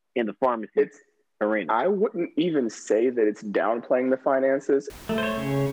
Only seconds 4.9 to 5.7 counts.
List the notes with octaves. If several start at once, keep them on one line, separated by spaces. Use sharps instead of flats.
A3
C5
C#5
C#3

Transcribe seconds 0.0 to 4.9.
in the pharmacy it's, arena. I wouldn't even say that it's downplaying the finances.